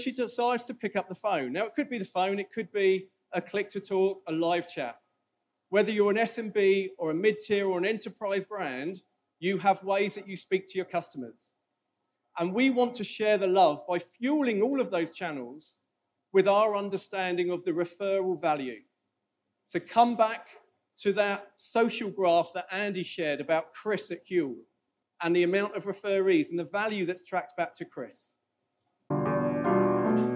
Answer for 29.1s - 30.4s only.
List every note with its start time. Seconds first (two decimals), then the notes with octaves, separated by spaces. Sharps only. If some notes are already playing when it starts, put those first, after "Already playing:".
Already playing: E2 B2 D3 G3 D4 F4
29.25 E2
29.64 B2 G3 D4 F4
30.05 B2 A3